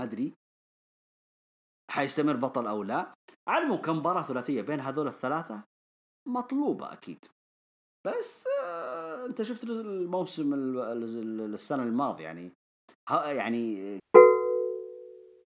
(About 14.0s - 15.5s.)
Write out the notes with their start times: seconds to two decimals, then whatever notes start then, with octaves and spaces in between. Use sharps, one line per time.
14.14 F#4 A4 B4 F#5